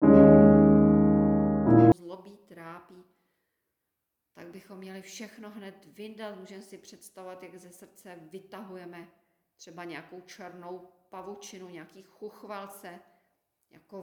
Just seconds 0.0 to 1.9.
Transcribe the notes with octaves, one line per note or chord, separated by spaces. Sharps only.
D#2 D#3 G#3 C#4
A#2 A#3 E4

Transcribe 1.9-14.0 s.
zlobí, trápí, tak bychom měli všechno hned vyndat. Můžeme si představovat, jak ze srdce vytahujeme třeba nějakou černou pavučinu, nějaký chuchvalce, jako